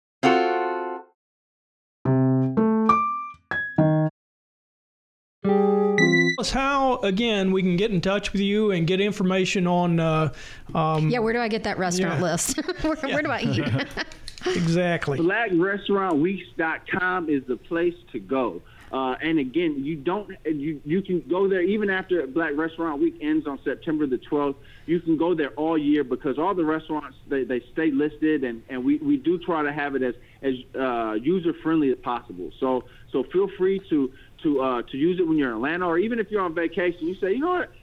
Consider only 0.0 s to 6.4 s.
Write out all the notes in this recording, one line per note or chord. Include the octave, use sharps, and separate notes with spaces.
C4 F4 F#4 A4
C3
A3
D6
G#6
D#3
G3 G4 G#4
E3 C4 F4 B6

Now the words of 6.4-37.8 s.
us how again we can get in touch with you and get information on. Uh, um, yeah, where do I get that restaurant yeah. list? where, yeah. where do I eat? exactly. BlackRestaurantWeeks.com is the place to go. Uh, and again, you don't you you can go there even after Black Restaurant Week ends on September the 12th. You can go there all year because all the restaurants they, they stay listed, and, and we, we do try to have it as as uh, user friendly as possible. So so feel free to to uh, to use it when you're in Atlanta, or even if you're on vacation. You say, you know what,